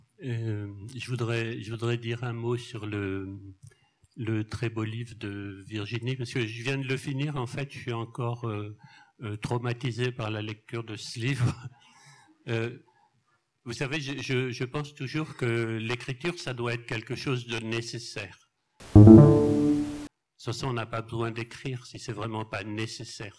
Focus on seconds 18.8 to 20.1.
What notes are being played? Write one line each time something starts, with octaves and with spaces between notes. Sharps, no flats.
G#2
A2
D3